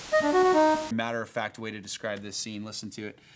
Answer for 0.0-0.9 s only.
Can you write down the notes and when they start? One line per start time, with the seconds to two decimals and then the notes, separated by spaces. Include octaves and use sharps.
0.13 D#5
0.23 D4
0.33 F#4
0.43 F#4
0.54 D#4